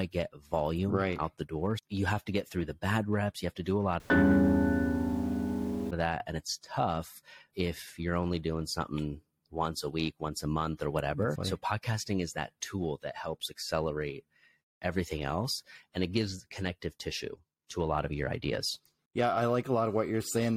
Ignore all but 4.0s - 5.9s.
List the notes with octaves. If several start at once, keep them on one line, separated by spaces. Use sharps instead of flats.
E2 G2 C#4 F#6 A6